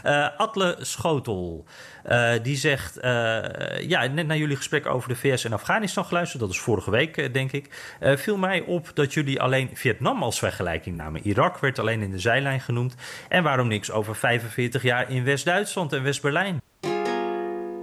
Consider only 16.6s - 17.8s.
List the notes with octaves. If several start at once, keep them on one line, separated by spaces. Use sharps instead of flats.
G3 F4 G#4
B3 C#5 A#5